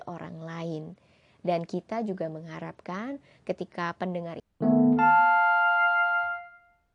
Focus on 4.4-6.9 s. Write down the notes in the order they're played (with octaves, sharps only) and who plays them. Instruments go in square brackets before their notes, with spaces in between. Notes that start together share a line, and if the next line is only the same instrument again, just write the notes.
[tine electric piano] D#3 A3 B3
[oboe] F5 [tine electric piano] A5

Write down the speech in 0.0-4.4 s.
orang lain. Dan kita juga mengharapkan ketika pendengar